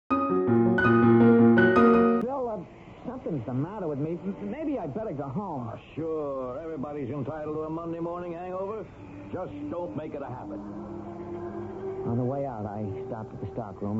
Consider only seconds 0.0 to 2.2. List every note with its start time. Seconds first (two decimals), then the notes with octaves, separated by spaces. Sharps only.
0.10 C#4 D#6
0.30 F#3
0.47 A#2
0.66 F#3
0.78 F#6
0.84 A#2 D#6
1.02 A#2
1.20 A#3
1.39 A#2
1.57 F#3 F#6
1.76 A#3 D#6
1.94 F#3 D#6